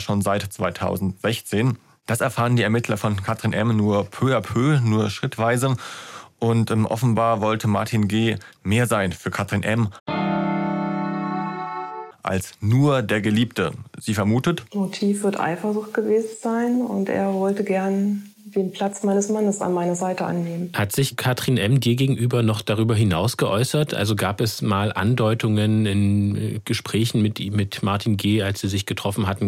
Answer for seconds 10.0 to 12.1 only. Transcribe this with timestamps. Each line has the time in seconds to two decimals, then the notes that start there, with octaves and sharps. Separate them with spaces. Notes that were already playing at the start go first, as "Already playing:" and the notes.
10.08 E3 G3 D4 F#4 A4 D#5 F5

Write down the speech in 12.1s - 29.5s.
als nur der Geliebte. Sie vermutet? Motiv wird Eifersucht gewesen sein und er wollte gern den Platz meines Mannes an meiner Seite annehmen. Hat sich Katrin M. dir gegenüber noch darüber hinaus geäußert? Also gab es mal Andeutungen in äh, Gesprächen mit, mit Martin G., als sie sich getroffen hatten?